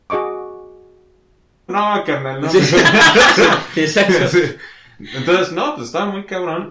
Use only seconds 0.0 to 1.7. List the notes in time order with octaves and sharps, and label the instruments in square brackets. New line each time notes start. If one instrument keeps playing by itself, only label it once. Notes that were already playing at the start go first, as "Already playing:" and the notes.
[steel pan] F#4 G#4 D#5 C#6 D6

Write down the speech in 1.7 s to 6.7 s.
No, carnal, no. Sí. Exacto. Sí. Entonces, no, pues estaba muy cabrón.